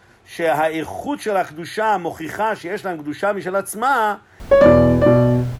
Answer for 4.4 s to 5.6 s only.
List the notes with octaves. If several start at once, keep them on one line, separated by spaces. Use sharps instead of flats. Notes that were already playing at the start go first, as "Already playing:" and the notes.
C#5
E2 B2 D5
B2 D5